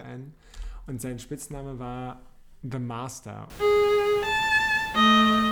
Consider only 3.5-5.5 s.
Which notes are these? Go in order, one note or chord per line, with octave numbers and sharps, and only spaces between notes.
G#4
A5
A3 D#5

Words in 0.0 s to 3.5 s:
ja. ein. Und sein Spitzname war The Master.